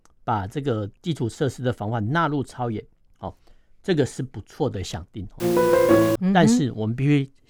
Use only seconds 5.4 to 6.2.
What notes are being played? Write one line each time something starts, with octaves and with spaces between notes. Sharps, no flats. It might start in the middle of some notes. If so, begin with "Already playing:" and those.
Already playing: A#2 F3
B4
C5
A2 E3 C#5